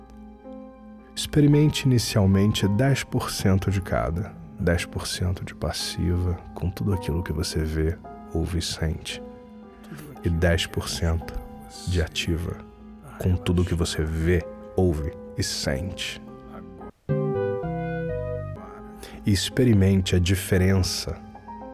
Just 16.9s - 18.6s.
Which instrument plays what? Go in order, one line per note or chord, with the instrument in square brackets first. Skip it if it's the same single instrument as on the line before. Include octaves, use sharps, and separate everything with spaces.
[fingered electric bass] D3 G#3 C4 [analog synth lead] G4 [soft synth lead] C5
[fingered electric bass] G#2 B2 [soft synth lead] B4
[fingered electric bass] C2 E3 [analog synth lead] F5
[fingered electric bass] G1 [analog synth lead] D#5